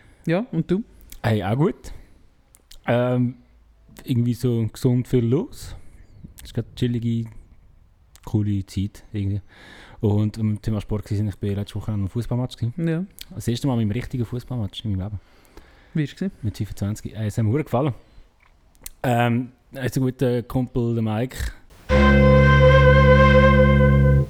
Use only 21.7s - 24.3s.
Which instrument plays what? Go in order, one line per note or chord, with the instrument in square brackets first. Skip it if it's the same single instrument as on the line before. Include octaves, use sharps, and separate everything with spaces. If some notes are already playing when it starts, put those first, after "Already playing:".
[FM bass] C#2 [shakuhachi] C5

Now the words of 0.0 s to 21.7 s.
Ja, und du? Hey, auch gut. Ähm, irgendwie so gesund viel los. Es ist gerade chillige, coole Zeit irgendwie. Und um Thema Sport war ich bei letzte Woche an einem Fußballmatch. Ja. Das erste Mal mit einem richtigen Fußballmatch in meinem Leben. Wie war es? Mit 25. Äh, es hat mir gefallen. Ähm, ein guter Kumpel, der Mike,